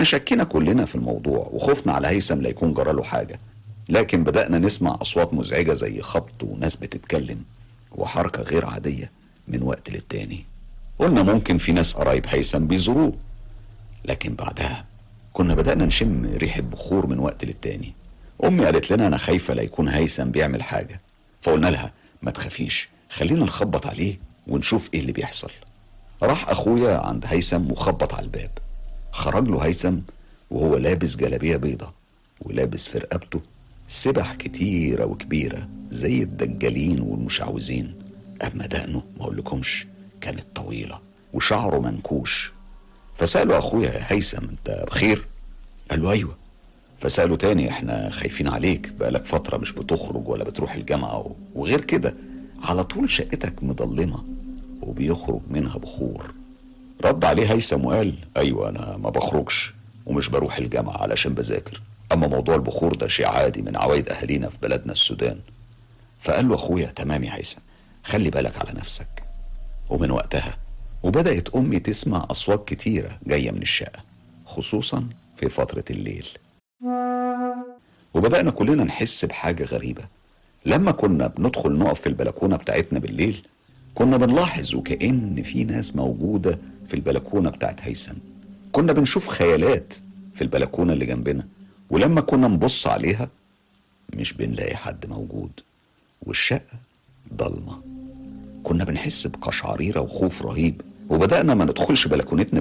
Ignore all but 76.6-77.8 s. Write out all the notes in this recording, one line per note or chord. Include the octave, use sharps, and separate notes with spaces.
B3